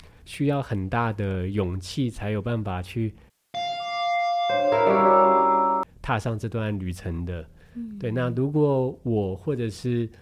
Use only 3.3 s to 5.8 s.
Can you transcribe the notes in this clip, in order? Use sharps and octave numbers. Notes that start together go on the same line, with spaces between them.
F5
D6
D4 C5 C#5
E4 A#4 E5
G3 C#4 F#4 A#5 D6 E6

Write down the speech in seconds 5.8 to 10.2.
踏上这段旅程的。嗯，对。那如果我或者是